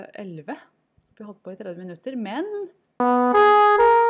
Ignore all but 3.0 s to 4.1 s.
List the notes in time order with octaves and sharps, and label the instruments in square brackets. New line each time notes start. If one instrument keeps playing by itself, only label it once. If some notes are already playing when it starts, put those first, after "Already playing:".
Already playing: [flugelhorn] B3
G#4
A#4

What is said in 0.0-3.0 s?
elleve. Vi har holdt på i 30 minutter. Men